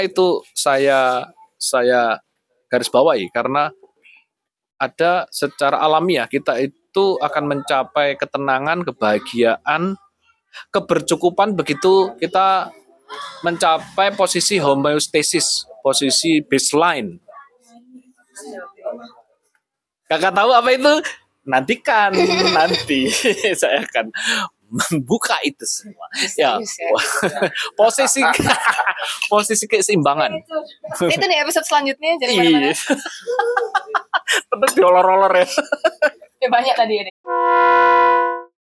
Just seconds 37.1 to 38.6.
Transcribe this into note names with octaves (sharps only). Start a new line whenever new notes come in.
F4 B4